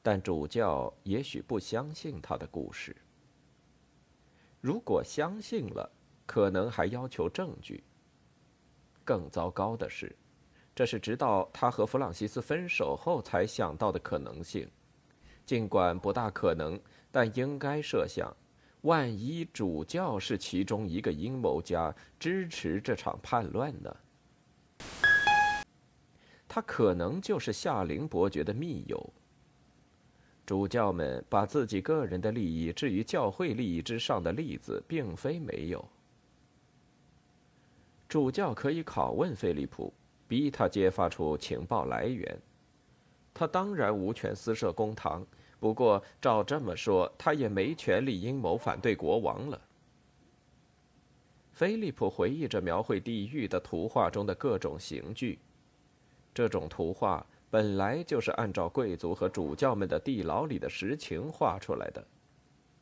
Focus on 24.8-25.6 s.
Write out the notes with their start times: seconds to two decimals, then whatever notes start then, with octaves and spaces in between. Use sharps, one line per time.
25.04 G#6
25.27 G#5